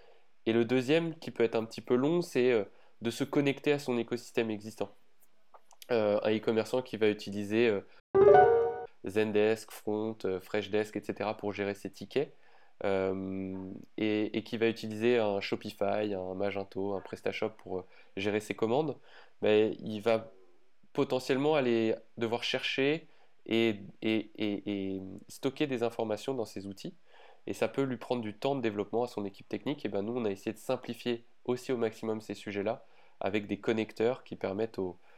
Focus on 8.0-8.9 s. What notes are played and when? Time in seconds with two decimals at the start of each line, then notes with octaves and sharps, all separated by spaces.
8.15 G4
8.21 G#4
8.28 D5
8.34 F#5
8.41 A#4